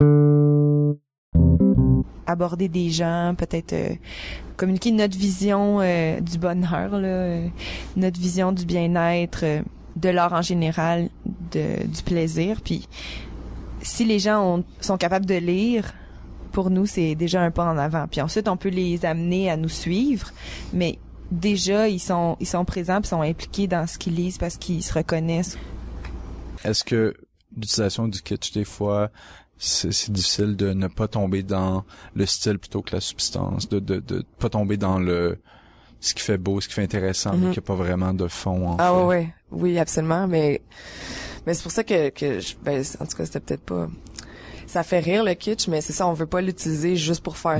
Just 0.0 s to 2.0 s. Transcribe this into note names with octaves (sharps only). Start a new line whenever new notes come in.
D3
E2 C3
G3 C4
B1 C3